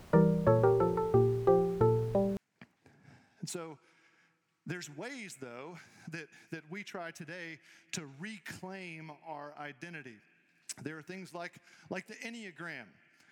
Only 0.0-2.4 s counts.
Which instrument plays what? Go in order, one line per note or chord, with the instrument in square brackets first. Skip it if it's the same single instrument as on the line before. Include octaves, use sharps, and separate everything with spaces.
[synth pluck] E3 G3 A#4 D5
A#2 A4 C#5
G4 A#4
F3 A4
A4
A#2 G4
F3 G4
A#2 A4
G3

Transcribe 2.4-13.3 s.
And so, there's ways, though, that, that we try today to reclaim our identity. There are things like, like the Enneagram